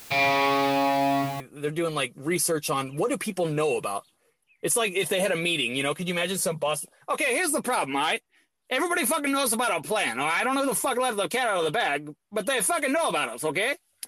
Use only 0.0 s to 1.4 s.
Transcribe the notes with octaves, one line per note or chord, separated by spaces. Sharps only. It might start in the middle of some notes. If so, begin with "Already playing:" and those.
C#3